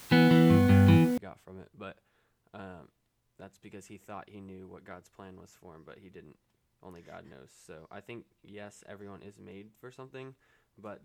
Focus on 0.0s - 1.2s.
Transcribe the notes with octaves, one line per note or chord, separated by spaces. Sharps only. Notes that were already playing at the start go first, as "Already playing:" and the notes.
E3 B3
E3
G2
G2
E3